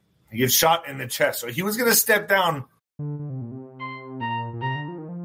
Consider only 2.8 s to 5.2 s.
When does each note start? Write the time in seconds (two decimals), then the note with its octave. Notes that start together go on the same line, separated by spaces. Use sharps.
2.99 D3
3.19 D3
3.30 C3
3.41 A#2
3.51 C3
3.80 C6
4.21 A#2 A#5
4.53 A#2
4.61 C3 A#5
4.75 D3
4.88 F3
4.98 D#3
5.09 F3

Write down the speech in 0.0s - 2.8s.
He gets shot in the chest. So he was going to step down